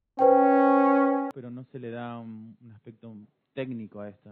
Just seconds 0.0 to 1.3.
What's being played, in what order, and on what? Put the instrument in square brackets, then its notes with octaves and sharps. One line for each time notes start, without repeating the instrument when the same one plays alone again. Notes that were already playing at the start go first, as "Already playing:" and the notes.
[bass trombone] C#4 [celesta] B4 C5 G5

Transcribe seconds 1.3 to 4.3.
Pero no se le da un, aspecto técnico a esto,